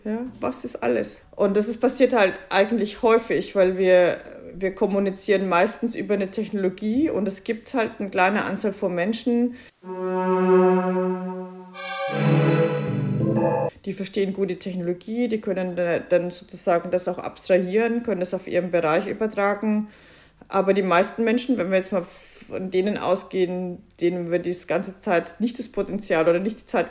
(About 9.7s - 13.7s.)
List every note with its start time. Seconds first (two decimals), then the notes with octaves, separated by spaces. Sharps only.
9.87 F#3
11.72 C#5 G5 D6
12.07 D3 E3 G#3 B4 E6
12.87 B2 D3 G3
13.20 D3 G#3 A3 E4 C5
13.36 B4 C5 D5 E5 G#5 A5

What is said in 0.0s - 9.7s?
Ja, was ist alles? Und das ist passiert halt eigentlich häufig, weil wir, wir kommunizieren meistens über eine Technologie und es gibt halt eine kleine Anzahl von Menschen,